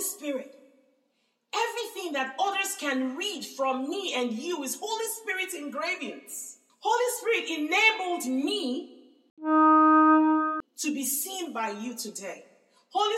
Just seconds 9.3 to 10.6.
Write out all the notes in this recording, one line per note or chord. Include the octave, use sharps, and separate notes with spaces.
D#4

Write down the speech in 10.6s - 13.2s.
to be seen by you today. Holy